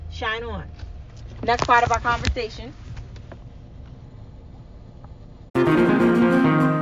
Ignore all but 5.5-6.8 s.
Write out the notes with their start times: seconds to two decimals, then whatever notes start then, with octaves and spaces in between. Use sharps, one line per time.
5.55 C3 F4
5.66 D#3 F4
5.70 D#4
5.77 F3 A#3
5.85 G#3 C4
6.00 F3 A#3
6.15 A#3
6.22 F3
6.30 C4
6.44 D#3
6.60 C4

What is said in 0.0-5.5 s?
Shine on. Next part of our conversation.